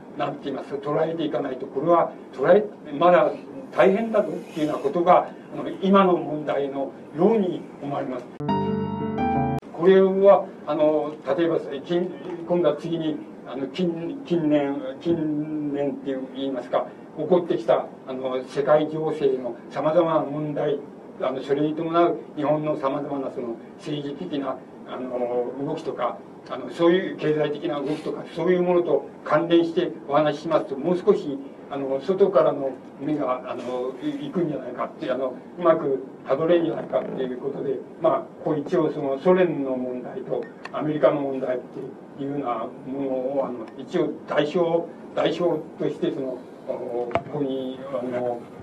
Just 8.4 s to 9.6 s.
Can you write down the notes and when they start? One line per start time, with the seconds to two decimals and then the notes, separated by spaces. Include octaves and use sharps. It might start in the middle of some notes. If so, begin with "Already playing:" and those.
Already playing: D3
8.48 G2 A#5
8.66 A3
8.84 A3
9.00 A3
9.18 E2 G5
9.35 C#3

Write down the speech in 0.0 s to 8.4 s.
なんて言います？捉えていかないとこれは捉えまだ大変だぞっていうようなことがあの今の問題のように思われます。